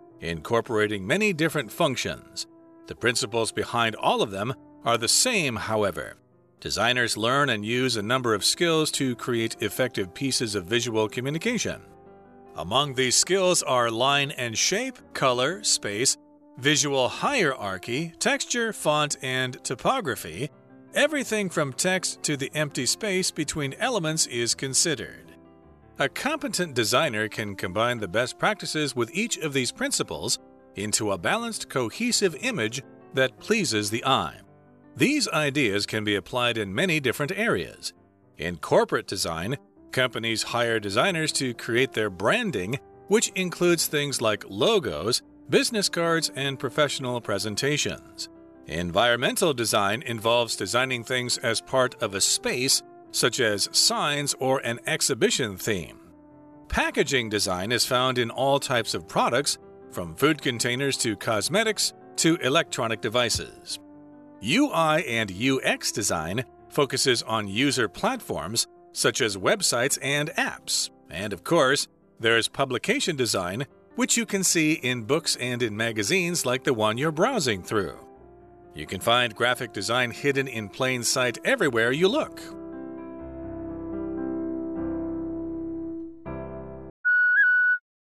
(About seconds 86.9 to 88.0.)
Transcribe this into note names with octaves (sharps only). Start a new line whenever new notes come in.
F#6
G#6
F#6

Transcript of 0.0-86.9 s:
incorporating many different functions. The principles behind all of them are the same, however. Designers learn and use a number of skills to create effective pieces of visual communication. Among these skills are line and shape, color, space, visual hierarchy, texture, font, and typography, everything from text to the empty space between elements is considered. A competent designer can combine the best practices with each of these principles into a balanced, cohesive image that pleases the eye. These ideas can be applied in many different areas. In corporate design, companies hire designers to create their branding, which includes things like logos, business cards, and professional presentations. Environmental design involves designing things as part of a space, such as signs or an exhibition theme. Packaging design is found in all types of products, from food containers to cosmetics to electronic devices. UI and UX design focuses on user platforms such as websites and apps. And of course, there's publication design, which you can see in books and in magazines like the one you're browsing through. You can find graphic design hidden in plain sight everywhere you look.